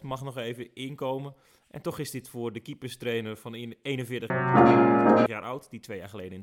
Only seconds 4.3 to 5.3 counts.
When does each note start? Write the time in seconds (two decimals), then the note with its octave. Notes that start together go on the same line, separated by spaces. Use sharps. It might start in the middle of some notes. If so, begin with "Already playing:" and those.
Already playing: C3 F#3
4.54 A#2 G#3 C#4 F4
5.05 A#2 G#3 C4 D#4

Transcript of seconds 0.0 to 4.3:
mag nog even inkomen. En toch is dit voor de keeperstrainer van 41